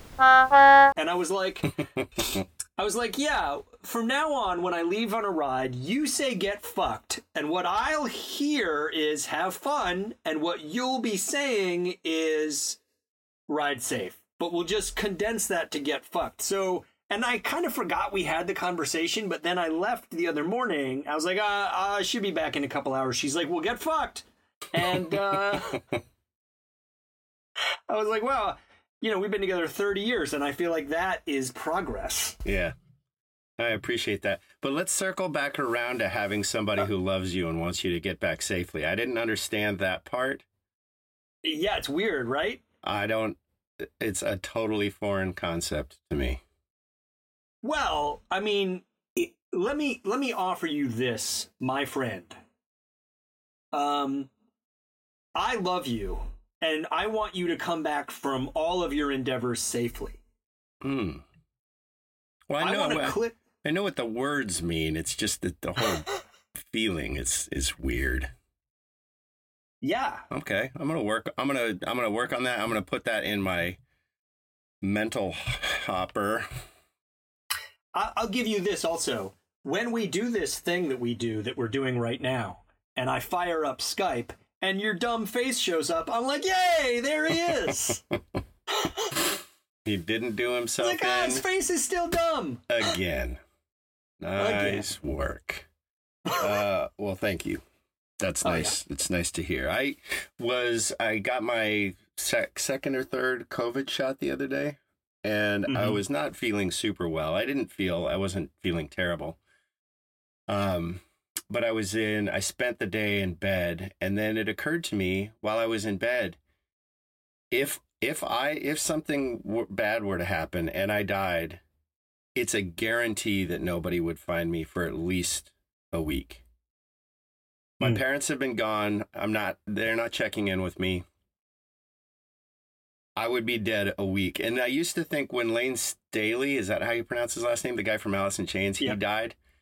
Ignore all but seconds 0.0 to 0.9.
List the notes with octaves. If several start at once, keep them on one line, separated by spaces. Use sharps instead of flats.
C4
C#4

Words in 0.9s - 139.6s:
And I was like, I was like, yeah, from now on, when I leave on a ride, you say get fucked. And what I'll hear is have fun. And what you'll be saying is ride safe. But we'll just condense that to get fucked. So, and I kind of forgot we had the conversation, but then I left the other morning. I was like, uh, I should be back in a couple hours. She's like, well, get fucked. And uh, I was like, well, you know, we've been together 30 years, and I feel like that is progress. Yeah. I appreciate that. But let's circle back around to having somebody who loves you and wants you to get back safely. I didn't understand that part. Yeah, it's weird, right? I don't, it's a totally foreign concept to me. Well, I mean, it, let me let me offer you this, my friend. Um, I love you, and I want you to come back from all of your endeavors safely. Hmm. Well, I I know. to I, click. I know what the words mean. It's just that the whole feeling is is weird. Yeah, Okay, I'm gonna work. I'm gonna I'm gonna work on that. I'm gonna put that in my mental hopper. I- I'll give you this also. When we do this thing that we do that we're doing right now, and I fire up Skype, and your dumb face shows up, I'm like, "Yay! There he is!" He didn't do himself like, ah, his face is still dumb. again. Nice work. Uh, well, thank you. That's Oh, nice. It's nice to hear. I was I got my sec- second or third COVID shot the other day, and I Mhm. was not feeling super well. I didn't feel I wasn't feeling terrible. Um, but I was in. I spent the day in bed, and then it occurred to me while I was in bed, if if I if something w- bad were to happen and I died, it's a guarantee that nobody would find me for at least a week. My Hmm. parents have been gone. I'm not, they're not checking in with me. I would be dead a week. And I used to think when Layne Staley, is that how you pronounce his last name? The guy from Alice in Chains, he Yep. died